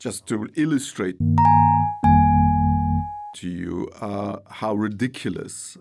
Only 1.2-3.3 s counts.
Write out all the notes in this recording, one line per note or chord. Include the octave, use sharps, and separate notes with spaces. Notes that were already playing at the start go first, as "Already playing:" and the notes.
Already playing: G2 D#3 A#3
A#5
G#5
G1 F2 D#3 G3 A#3 G#5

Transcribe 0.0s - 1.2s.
just to illustrate